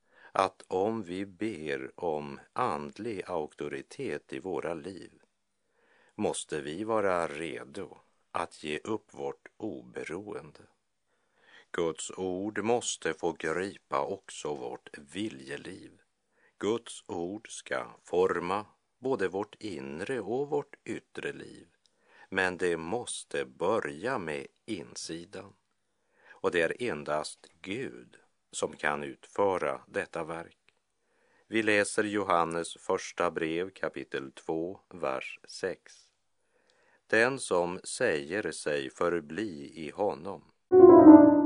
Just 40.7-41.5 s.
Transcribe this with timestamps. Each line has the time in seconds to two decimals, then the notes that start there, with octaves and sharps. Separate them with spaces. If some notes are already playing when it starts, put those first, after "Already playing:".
40.71 F#4
40.80 F4
40.89 E4
40.99 D#4
41.07 D4